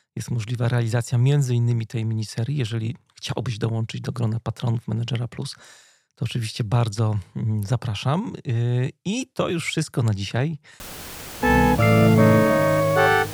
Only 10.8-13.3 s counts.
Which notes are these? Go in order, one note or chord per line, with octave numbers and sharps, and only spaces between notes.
C2 B2 D#3 B3 A4 G#5 A5
F#1 A2 E3 A3 D5 F5 E6 C7
D#4 C#5
G#2 D#3 E5
G4 A4 F#5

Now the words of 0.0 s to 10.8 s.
jest możliwa realizacja między innymi tej miniserii. Jeżeli chciałbyś dołączyć do grona patronów Managera Plus, to oczywiście bardzo mm, zapraszam. Y, I to już wszystko na dzisiaj.